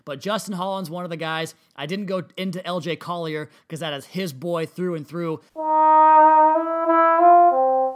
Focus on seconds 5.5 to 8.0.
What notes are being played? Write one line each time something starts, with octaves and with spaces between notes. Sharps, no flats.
D#4
E4
E4
F4
C4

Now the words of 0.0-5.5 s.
But Justin Hollins, one of the guys. I didn't go into LJ Collier because that is his boy through and through.